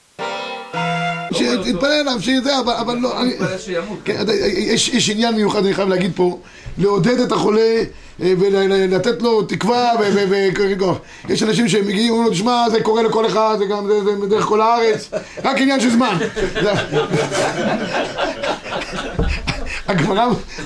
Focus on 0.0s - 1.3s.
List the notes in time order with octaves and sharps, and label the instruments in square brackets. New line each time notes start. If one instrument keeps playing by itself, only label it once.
[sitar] G3 C4 [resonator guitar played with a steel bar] A#3 A#4 B4
[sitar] E3 [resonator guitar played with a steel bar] B4 A#5 [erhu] F5